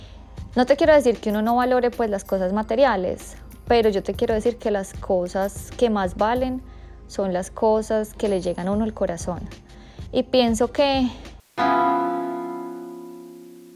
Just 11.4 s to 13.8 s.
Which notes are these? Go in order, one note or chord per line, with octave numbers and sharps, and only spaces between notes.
F3 B3 C#4 E4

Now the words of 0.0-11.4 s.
No te quiero decir que uno no valore pues las cosas materiales, pero yo te quiero decir que las cosas que más valen son las cosas que le llegan a uno al corazón. Y pienso que,